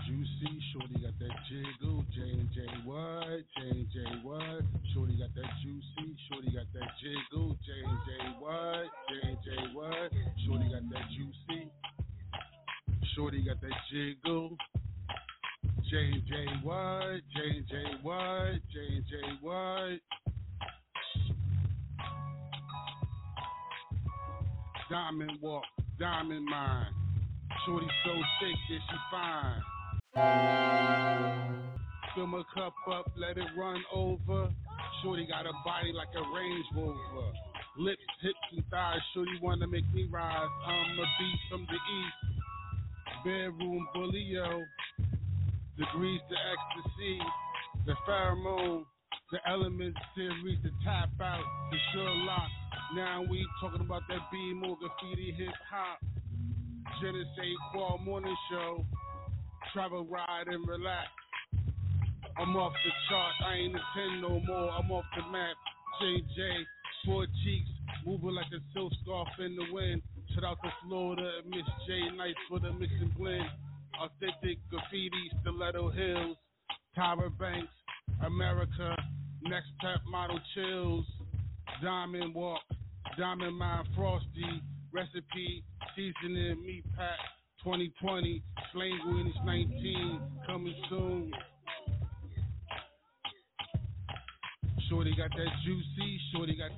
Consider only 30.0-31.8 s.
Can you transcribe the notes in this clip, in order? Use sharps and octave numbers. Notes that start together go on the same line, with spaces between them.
B2 C4 G4 E5 F5 G#5